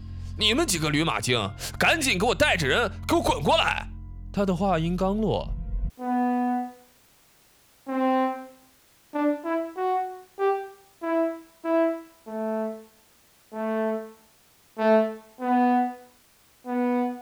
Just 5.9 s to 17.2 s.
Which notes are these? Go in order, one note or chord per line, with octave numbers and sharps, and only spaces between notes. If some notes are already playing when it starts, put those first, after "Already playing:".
B3
C4
D4
E4
F#4
G4
E4
E4
A3
A3
A3
B3
B3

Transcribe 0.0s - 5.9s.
你们几个驴马精，赶紧给我带着人给我滚过来！”他的话音刚落，